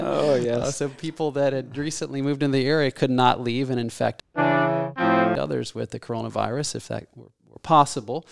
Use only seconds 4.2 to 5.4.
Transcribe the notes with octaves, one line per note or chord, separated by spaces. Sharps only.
C#3 E3 D4
A2 F3 C4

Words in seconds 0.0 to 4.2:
Oh yes. Uh, so people that had recently moved in the area could not leave and infect